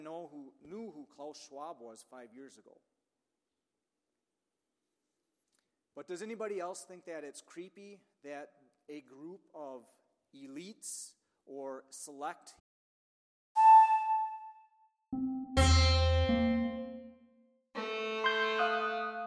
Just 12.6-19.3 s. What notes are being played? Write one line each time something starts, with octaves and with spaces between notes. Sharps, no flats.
A5
C4
E2 C4
A#3
A3
C6 G6
F5 D#6 F#6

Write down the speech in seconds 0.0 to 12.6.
know who, knew who Klaus Schwab was five years ago. But does anybody else think that it's creepy that a group of elites or select